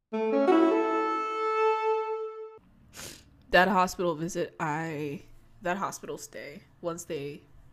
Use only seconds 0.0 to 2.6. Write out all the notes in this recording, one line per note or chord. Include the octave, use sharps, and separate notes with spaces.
A3
C#4
F#4
E4
A4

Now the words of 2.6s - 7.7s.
That hospital visit, I that hospital stay once they